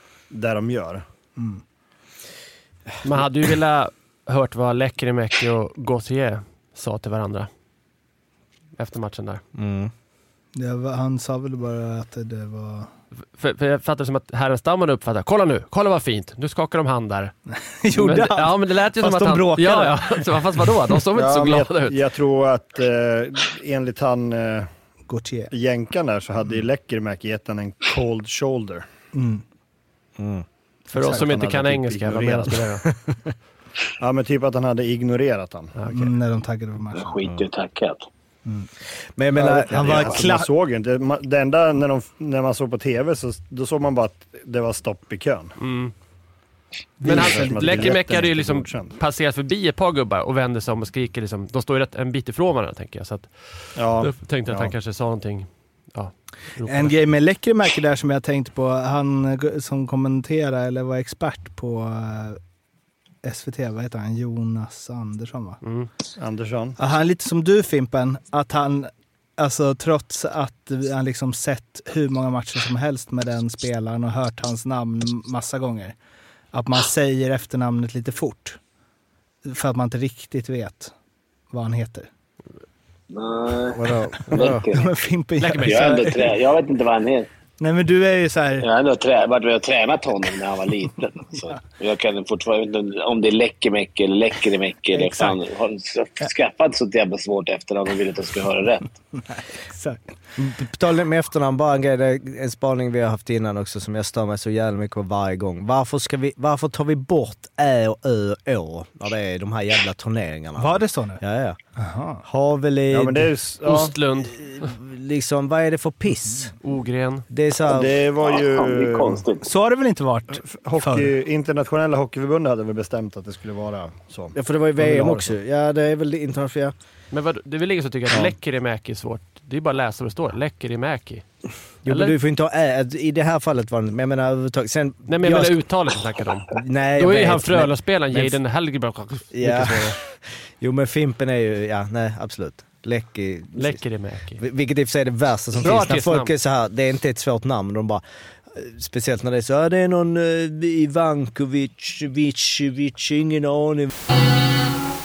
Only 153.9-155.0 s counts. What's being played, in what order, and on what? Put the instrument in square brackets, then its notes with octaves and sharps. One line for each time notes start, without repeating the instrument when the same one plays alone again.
[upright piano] D2 E3 [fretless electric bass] C3 [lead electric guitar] B3 [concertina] C#4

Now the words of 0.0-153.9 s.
det de gör. Man hade ju velat hört vad Lekkerimäki och Gauthier sa till varandra. Efter matchen där. Mm. Det var, han sa väl bara att det var... För, för jag fattar som att Härenstammen uppfattar, kolla nu, kolla vad fint, nu skakar de hand där. Gjorde men, han? Ja, men det lät ju Fast som att de han... bråkade. Ja, ja. Så, fast vadå? De såg väl inte så glada jag, ut? jag tror att eh, enligt han eh, Gauthier. jänkan där så hade ju Lekkerimäki gett en cold shoulder. Mm. Mm. För oss som inte kan typ engelska, vad menas med det då? Ja men typ att han hade ignorerat han. Ja, okej. Mm, när de taggade på matchen. Skit i tackat. Men jag menar, han var alltså, kla- man såg ju inte. Det enda när, de, när man såg på tv så då såg man bara att det var stopp i kön. Mm. Men han, biljetten hade ju liksom passerat förbi ett par gubbar och vände sig om och skriker liksom. De står ju rätt en bit ifrån varandra tänker jag. Så att, Ja, jag tänkte att ja. han kanske sa någonting. Ja. En grej med Lekkerimäki där som jag tänkte på, han som kommenterar eller var expert på eh, SVT, vad heter han? Jonas Andersson va? Mm. Andersson. Ja, Han är lite som du Fimpen, att han, alltså trots att han liksom sett hur många matcher som helst med den spelaren och hört hans namn massa gånger, att man säger efternamnet lite fort. För att man inte riktigt vet vad han heter. Nej, vadå? vadå? Fimpen, Jag, jag, jag vet inte vad han är. Nej men du är ju så här, Jag har ändå trä, varit med och tränat honom när han var liten. Så jag kan fortfarande inte om det är Läckermäcke eller Läckerimäcke. eller fan, har skaffat så jävla svårt efternamn och vill att jag ska höra rätt. exakt. På tal om efternamn, bara en grej, det är en spaning vi har haft innan också som jag stör mig så jävla mycket på varje gång. Varför, ska vi, varför tar vi bort ä och ö och å när det är de här jävla turneringarna? Var det så nu? Ja, ja. Havelid, Ja men det är ja, Ostlund, liksom vad är det för piss? Ogren. Det är så här, Det var Ja, det ju... konstigt. Så har det väl inte varit? Hockey, internationella hockeyförbundet hade väl bestämt att det skulle vara så. Ja, för det var ju VM också. Ja, det är väl internationellt. Men vad, det är väl ingen som tycker att Lekkerimäki är svårt? Det är bara att läsa vad det står. Lekkerimäki. Jo, men Eller? du får inte ha ä. I det här fallet var det men jag menar överhuvudtaget. Sen, Nej men jag jag menar uttalet jag snackade om. Nej, Då är ju han men- Frölunda-spelaren men- Jaden Hellgren mycket Ja. svårare. Jo men Fimpen är ju, ja nej absolut. Läcki. Lekkerimäki. Vilket i och för sig är det värsta som Bra finns. När folk är så här, det är inte ett svårt namn. De bara, eh, speciellt när det är så det är någon uh, Ivankovic, Vic, Vic, ingen aning